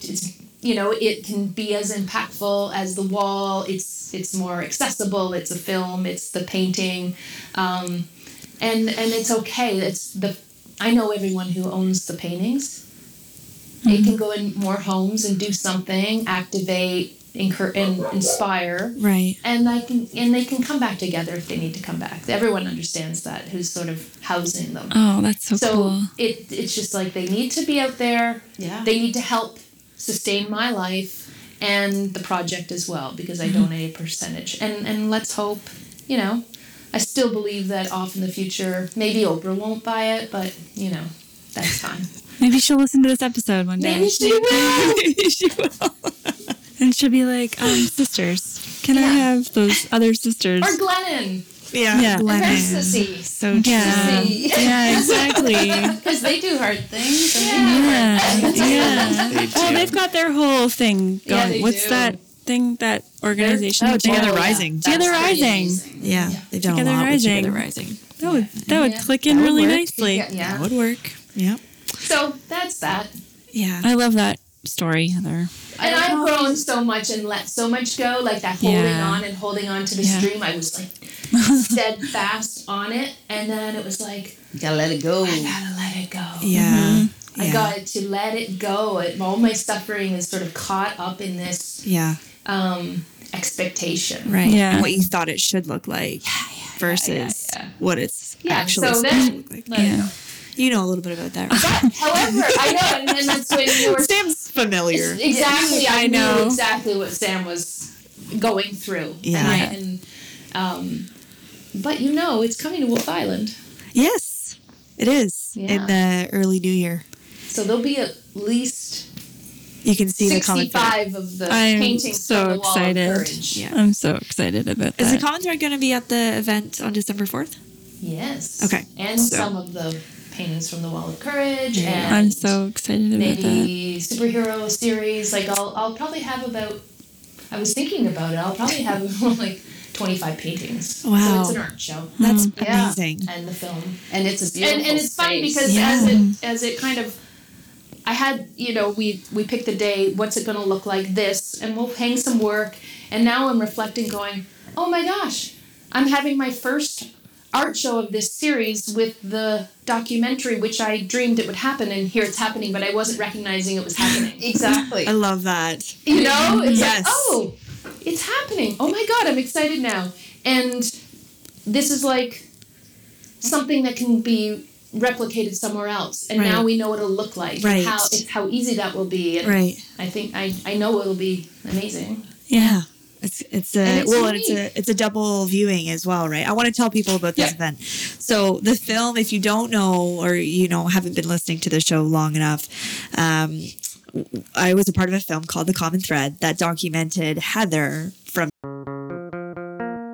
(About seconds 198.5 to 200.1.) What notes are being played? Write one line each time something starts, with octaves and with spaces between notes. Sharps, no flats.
C#3
C#3
F3
F3
F3
A#3